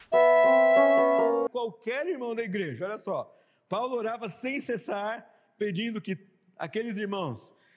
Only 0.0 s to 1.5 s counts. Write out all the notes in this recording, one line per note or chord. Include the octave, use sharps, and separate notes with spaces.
B3 E5
C4
C#4
B3
A#3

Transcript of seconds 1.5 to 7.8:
qualquer irmão da igreja. Olha só. Paulo orava sem cessar, pedindo que aqueles irmãos